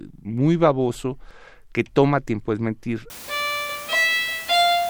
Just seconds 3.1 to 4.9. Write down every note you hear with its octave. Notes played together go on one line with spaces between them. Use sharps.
D5
E5
F5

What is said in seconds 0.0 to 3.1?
muy baboso que toma tiempo es mentir.